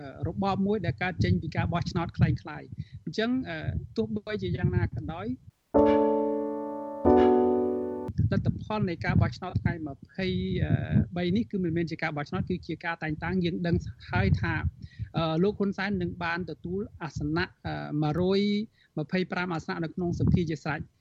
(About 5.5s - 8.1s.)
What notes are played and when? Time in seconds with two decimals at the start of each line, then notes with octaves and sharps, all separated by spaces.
5.74 A3 D4 A4 C#5
7.05 B3 D4 F#4 A4 D5